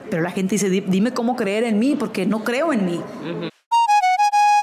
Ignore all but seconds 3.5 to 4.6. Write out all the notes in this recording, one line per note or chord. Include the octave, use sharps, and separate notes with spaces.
A#5
G#5
F#5
G#5
G#5